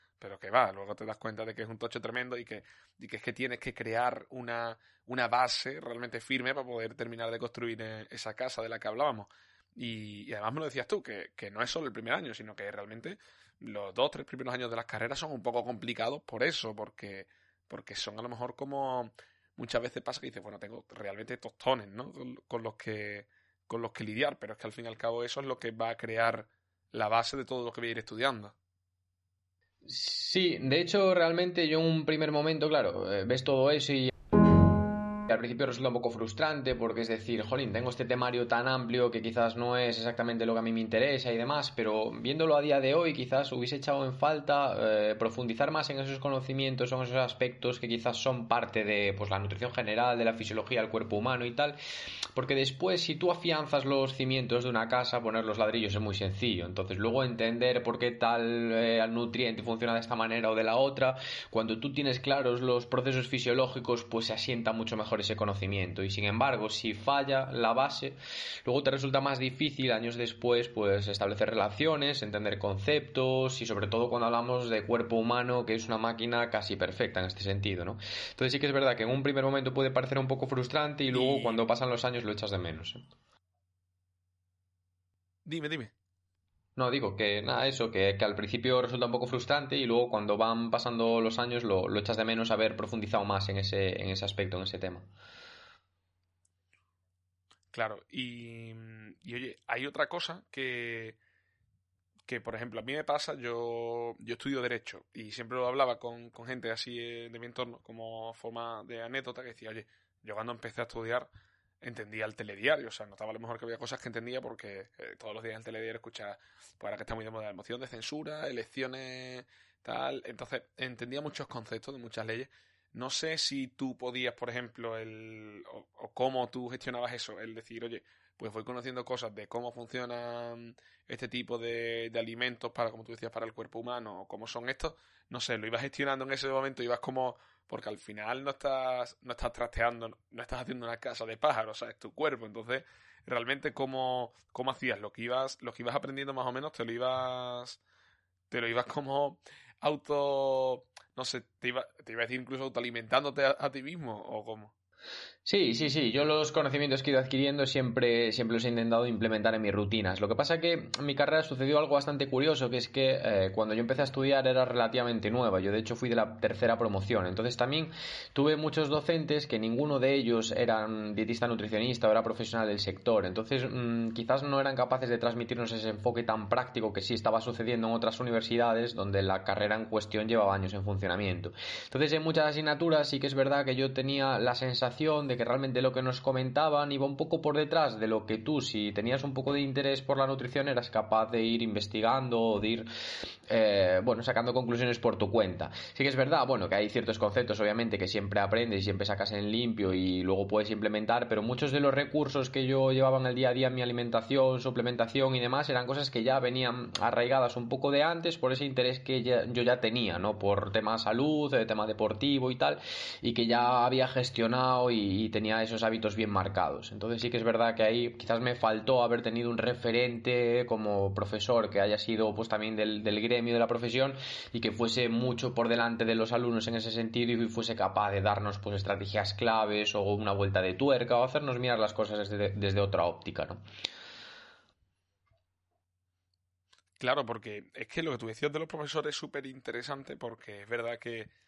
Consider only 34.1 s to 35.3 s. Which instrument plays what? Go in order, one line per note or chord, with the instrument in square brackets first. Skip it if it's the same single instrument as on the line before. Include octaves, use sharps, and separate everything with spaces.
[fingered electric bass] E2 [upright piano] G#3
[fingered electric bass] F#1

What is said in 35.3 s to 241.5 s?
al principio resulta un poco frustrante porque es decir, jolín, tengo este temario tan amplio que quizás no es exactamente lo que a mí me interesa y demás, pero viéndolo a día de hoy quizás hubiese echado en falta eh, profundizar más en esos conocimientos o en esos aspectos que quizás son parte de pues, la nutrición general, de la fisiología del cuerpo humano y tal, porque después si tú afianzas los cimientos de una casa, poner los ladrillos es muy sencillo, entonces luego entender por qué tal eh, nutriente funciona de esta manera o de la otra, cuando tú tienes claros los procesos fisiológicos, pues se asienta mucho mejor ese conocimiento. Y sin embargo, si falla la base, luego te resulta más difícil años después, pues establecer relaciones, entender conceptos y sobre todo cuando hablamos de cuerpo humano, que es una máquina casi perfecta en este sentido, ¿no? Entonces sí que es verdad que en un primer momento puede parecer un poco frustrante y luego cuando pasan los años lo echas de menos. ¿eh? Dime, dime. No, digo que nada, eso, que, al principio resulta un poco frustrante y luego cuando van pasando los años lo, echas de menos haber profundizado más en ese, en ese aspecto, en ese tema. Claro, y, oye, hay otra cosa que, que, por ejemplo, a mí me pasa, yo, yo estudio Derecho y siempre lo hablaba con, con gente así de mi entorno como forma de anécdota que decía, oye, yo cuando empecé a estudiar entendía el telediario, o sea, notaba a lo mejor que había cosas que entendía porque eh, todos los días el telediario escuchaba, pues ahora que está muy de moda la moción de censura, elecciones, tal, entonces entendía muchos conceptos de muchas leyes. No sé si tú podías, por ejemplo, el, o cómo tú gestionabas eso, el decir, oye, pues voy conociendo cosas de cómo funcionan este tipo de, alimentos para, como tú decías, para el cuerpo humano, o cómo son estos, no sé, lo ibas gestionando en ese momento, ibas como, porque al final no estás, no estás trasteando, no estás haciendo una casa de pájaros, o sea, es tu cuerpo, entonces, realmente cómo, cómo hacías, lo que ibas, lo que ibas aprendiendo más o menos, te lo ibas, te lo ibas como auto, no sé, te iba, te iba a decir incluso autoalimentándote a ti mismo, o cómo. Sí, sí, sí. Yo los conocimientos que he ido adquiriendo siempre, siempre los he intentado implementar en mis rutinas. Lo que pasa que en mi carrera sucedió algo bastante curioso, que es que eh, cuando yo empecé a estudiar era relativamente nueva. Yo de hecho fui de la tercera promoción. Entonces también tuve muchos docentes que ninguno de ellos eran dietista nutricionista o era profesional del sector. Entonces mm, quizás no eran capaces de transmitirnos ese enfoque tan práctico que sí estaba sucediendo en otras universidades donde la carrera en cuestión llevaba años en funcionamiento. Entonces en muchas asignaturas sí que es verdad que yo tenía la sensación de que realmente lo que nos comentaban iba un poco por detrás de lo que tú, si tenías un poco de interés por la nutrición, eras capaz de ir investigando o de ir, eh, bueno, sacando conclusiones por tu cuenta. Sí que es verdad, bueno, que hay ciertos conceptos, obviamente, que siempre aprendes y siempre sacas en limpio y luego puedes implementar, pero muchos de los recursos que yo llevaba en el día a día en mi alimentación, suplementación y demás, eran cosas que ya venían arraigadas un poco de antes por ese interés que yo ya tenía, ¿no? Por tema salud, eh, tema deportivo y tal, y que ya había gestionado y, tenía esos hábitos bien marcados. Entonces sí que es verdad que ahí quizás me faltó haber tenido un referente como profesor que haya sido pues también del, gremio de la profesión y que fuese mucho por delante de los alumnos en ese sentido y fuese capaz de darnos pues estrategias claves o una vuelta de tuerca o hacernos mirar las cosas desde, desde otra óptica, ¿no? Claro, porque es que lo que tú decías de los profesores es súper interesante porque es verdad que,